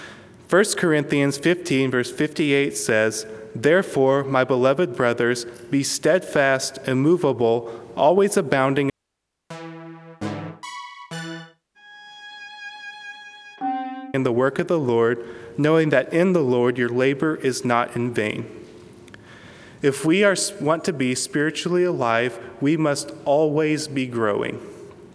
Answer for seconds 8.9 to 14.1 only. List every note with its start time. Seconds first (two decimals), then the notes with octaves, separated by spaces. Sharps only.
9.50 E3
10.21 G#2 D3 E3
10.63 B5 C#6
11.11 E3 F#6 A6
11.81 G#5
13.61 C4 C#4